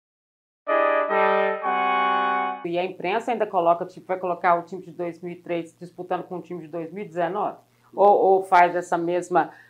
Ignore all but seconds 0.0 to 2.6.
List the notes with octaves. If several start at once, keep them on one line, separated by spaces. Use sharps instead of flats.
D4 E4 G4 G#4 D5 D#5
G3 A4 D#5
G3 C4 F#4 F#5 G#5 C#6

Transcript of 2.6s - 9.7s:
E a imprensa ainda coloca, tipo, vai colocar o time de 2003 disputando com o time de 2019? Ou, ou faz essa mesma